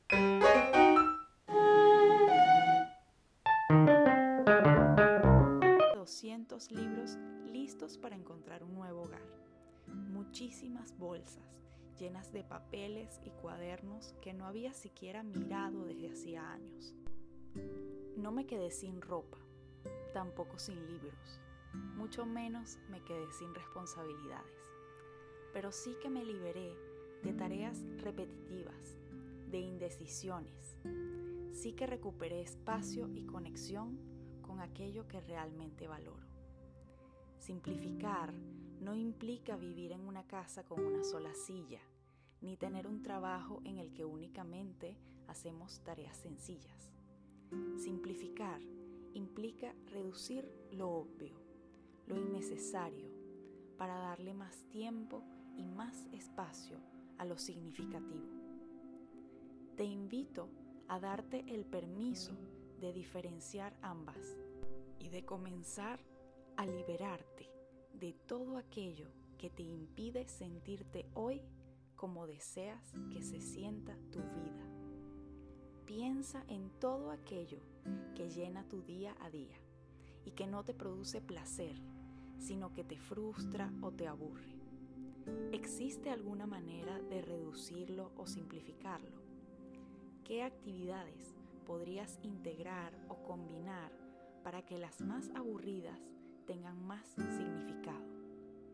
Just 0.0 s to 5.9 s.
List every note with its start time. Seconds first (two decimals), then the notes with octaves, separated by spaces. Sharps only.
0.10 G3 D#7
0.41 G#4 B4 C#5 D#5
0.54 C4
0.73 D#4 F#4 G5
0.96 E6
1.51 G#4
2.31 F#5
3.46 A5
3.70 D#3
3.87 D4
4.06 C4
4.47 G#3
4.65 D3
4.76 D2
4.98 G#3
5.23 C2
5.39 C#3
5.62 F#4
5.80 D#5